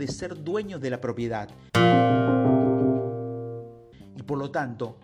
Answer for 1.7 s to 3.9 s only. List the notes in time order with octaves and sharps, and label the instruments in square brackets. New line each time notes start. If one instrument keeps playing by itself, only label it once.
[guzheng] A#2 [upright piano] F3
[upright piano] C4
C3
C4
C3
C3
C3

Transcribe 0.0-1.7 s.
de ser dueños de la propiedad